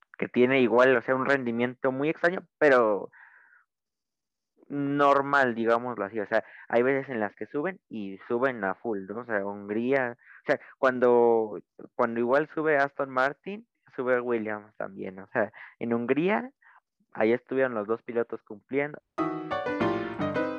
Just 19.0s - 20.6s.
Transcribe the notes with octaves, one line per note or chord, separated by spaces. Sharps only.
D#3 E3 F#4 E5 D#6
C#5 D5 F#5
D4 B4
A#1 A2 F4 G4 C6
G2 D3 D#5
C4 D#4 B4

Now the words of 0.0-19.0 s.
que tiene igual, o sea, un rendimiento muy extraño, pero normal, digámoslo así. O sea, hay veces en las que suben y suben a full, ¿no? O sea, Hungría, o sea, cuando, cuando igual sube Aston Martin, sube Williams también. O sea, en Hungría, ahí estuvieron los dos pilotos cumpliendo.